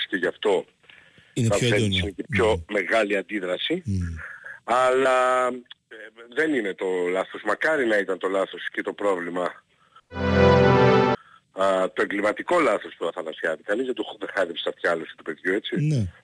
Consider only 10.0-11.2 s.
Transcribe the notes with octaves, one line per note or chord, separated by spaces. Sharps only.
F2 C3 G3 B4
B2 G3 A4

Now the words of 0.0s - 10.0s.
και γι' αυτό Είναι θα πιο θέλεις έντονο. είναι και πιο μεγάλη αντίδραση αλλά ε, δεν είναι το λάθος μακάρι να ήταν το λάθος και το πρόβλημα